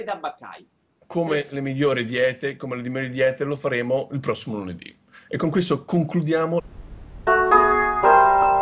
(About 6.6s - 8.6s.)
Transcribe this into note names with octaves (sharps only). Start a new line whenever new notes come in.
A3 F#4
B3 G#4 D#6
G3 A#4 C5 E5
E6